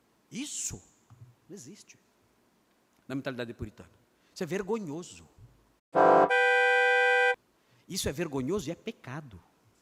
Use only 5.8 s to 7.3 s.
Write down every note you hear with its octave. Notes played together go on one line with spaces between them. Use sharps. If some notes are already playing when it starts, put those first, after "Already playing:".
G2 D3 E3 F3 G3
B4 G5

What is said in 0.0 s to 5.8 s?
Isso não existe na mentalidade puritana. Isso é vergonhoso.